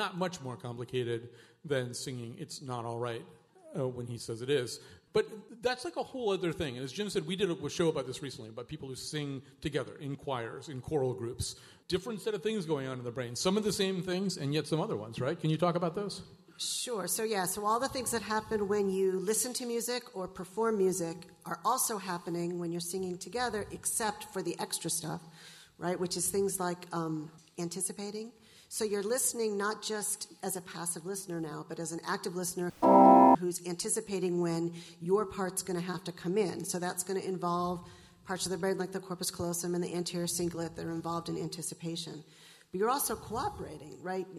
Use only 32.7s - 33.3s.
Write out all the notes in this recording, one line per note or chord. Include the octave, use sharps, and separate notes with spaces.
C3 G3 A#3 E4
F4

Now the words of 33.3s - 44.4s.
who's anticipating when your part's going to have to come in. So, that's going to involve parts of the brain like the corpus callosum and the anterior cingulate that are involved in anticipation. But you're also cooperating, right?